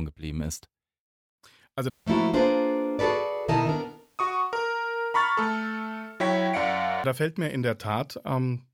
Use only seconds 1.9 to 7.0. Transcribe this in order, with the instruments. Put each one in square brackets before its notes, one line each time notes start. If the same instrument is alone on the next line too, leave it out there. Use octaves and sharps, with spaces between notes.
[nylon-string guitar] F3 A3 A#3 E4 F#4
A#3 D4 F4 G#4 B4 C5
F#4 G#4 A4 B4 D5
B2 D#3 E4 A#4 D#5 A5
B3 D4 A#4
[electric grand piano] F#4 C#6 D#6
A#4
A#5 B5 C#6 F6 A6
A3 A4
F#3 E4 C#5 G5 B6
F#2 D5 F5 F#5 C#7 D7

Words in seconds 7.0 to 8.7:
da fällt mir in der Tat ähm,